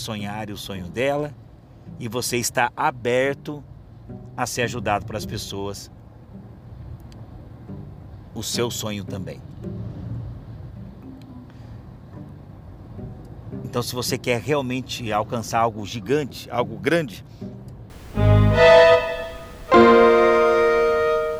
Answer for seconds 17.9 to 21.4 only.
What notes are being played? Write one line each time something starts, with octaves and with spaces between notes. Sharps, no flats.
G#1 G#3
B4 D#5 E5 A5 A#5
A#3 F4 A#4 C5 D#5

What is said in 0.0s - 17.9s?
a sonharem o sonho dela e você está aberto a ser ajudado pelas pessoas o seu sonho também. Então, se você quer realmente alcançar algo gigante, algo grande,